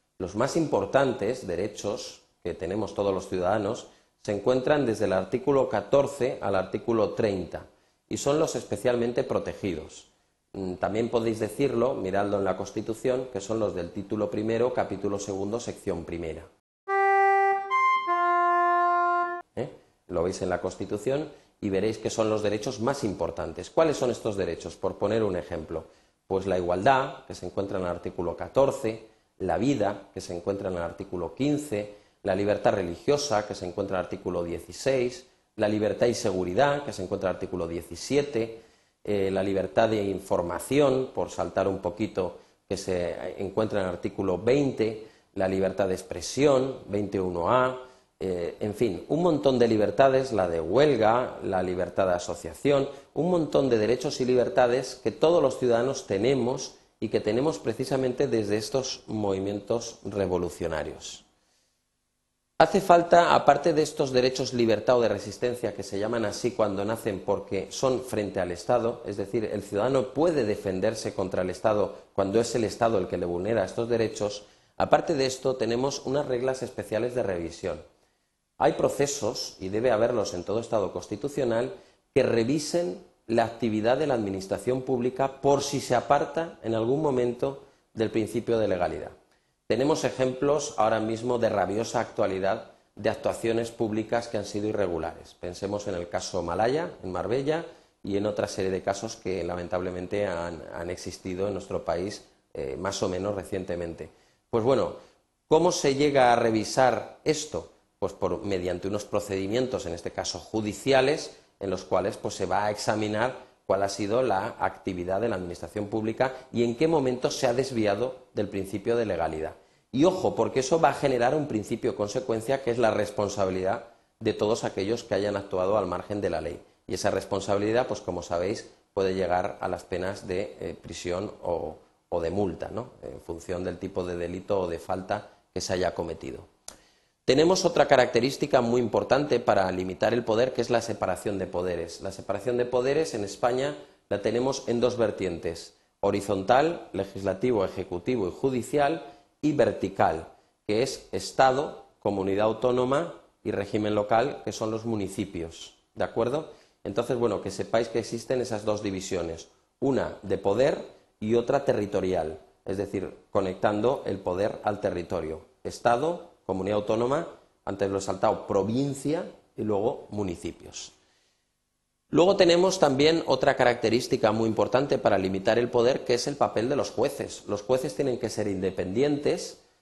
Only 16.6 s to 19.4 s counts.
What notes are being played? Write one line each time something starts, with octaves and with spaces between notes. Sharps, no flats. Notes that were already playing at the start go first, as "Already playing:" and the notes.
G4
C6
F4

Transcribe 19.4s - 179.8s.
¿eh? Lo veis en la Constitución y veréis que son los derechos más importantes. ¿Cuáles son estos derechos? Por poner un ejemplo, pues la igualdad, que se encuentra en el artículo 14, la vida, que se encuentra en el artículo 15, la libertad religiosa, que se encuentra en el artículo 16, la libertad y seguridad, que se encuentra en el artículo 17, eh, la libertad de información, por saltar un poquito que se encuentra en el artículo 20, la libertad de expresión, 21A, eh, en fin, un montón de libertades, la de huelga, la libertad de asociación, un montón de derechos y libertades que todos los ciudadanos tenemos y que tenemos precisamente desde estos movimientos revolucionarios. Hace falta, aparte de estos derechos libertad o de resistencia, que se llaman así cuando nacen porque son frente al Estado, es decir, el ciudadano puede defenderse contra el Estado cuando es el Estado el que le vulnera estos derechos, aparte de esto tenemos unas reglas especiales de revisión. Hay procesos, y debe haberlos en todo Estado constitucional, que revisen la actividad de la Administración pública por si se aparta en algún momento del principio de legalidad. Tenemos ejemplos ahora mismo de rabiosa actualidad de actuaciones públicas que han sido irregulares. Pensemos en el caso Malaya, en Marbella, y en otra serie de casos que lamentablemente han, existido en nuestro país eh, más o menos recientemente. Pues bueno, ¿cómo se llega a revisar esto? pues por, mediante unos procedimientos, en este caso judiciales, en los cuales pues, se va a examinar cuál ha sido la actividad de la Administración Pública y en qué momento se ha desviado del principio de legalidad. Y ojo, porque eso va a generar un principio consecuencia que es la responsabilidad de todos aquellos que hayan actuado al margen de la ley. Y esa responsabilidad, pues como sabéis, puede llegar a las penas de eh, prisión o, o de multa, ¿no? en función del tipo de delito o de falta que se haya cometido. Tenemos otra característica muy importante para limitar el poder, que es la separación de poderes. La separación de poderes en España la tenemos en dos vertientes, horizontal, legislativo, ejecutivo y judicial, y vertical, que es Estado, comunidad autónoma y régimen local, que son los municipios. ¿De acuerdo? Entonces, bueno, que sepáis que existen esas dos divisiones, una de poder y otra territorial, es decir, conectando el poder al territorio. Estado, comunidad autónoma, antes lo he saltado, provincia y luego municipios. Luego tenemos también otra característica muy importante para limitar el poder, que es el papel de los jueces. Los jueces tienen que ser independientes